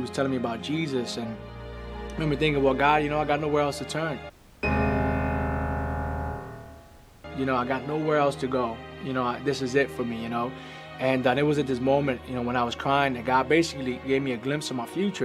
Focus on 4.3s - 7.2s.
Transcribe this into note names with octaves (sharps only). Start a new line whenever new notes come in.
D#1 C3 G#3 D#7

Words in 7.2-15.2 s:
You know, I got nowhere else to go. You know, I, this is it for me, you know. And uh, it was at this moment, you know, when I was crying that God basically gave me a glimpse of my future.